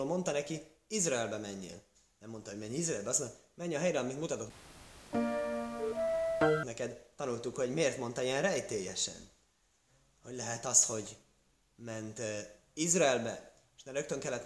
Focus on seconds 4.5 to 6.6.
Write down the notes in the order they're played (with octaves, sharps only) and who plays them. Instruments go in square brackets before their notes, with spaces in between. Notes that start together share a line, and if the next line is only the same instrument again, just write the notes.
[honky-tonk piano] A#3 D4 [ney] D5
[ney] A4
E5
[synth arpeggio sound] D#3 [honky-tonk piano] E5 F6 G6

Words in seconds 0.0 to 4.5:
mondta neki, Izraelbe menjél. Nem mondta, hogy menj Izraelbe, azt mondta, menj a helyre, amit mutatok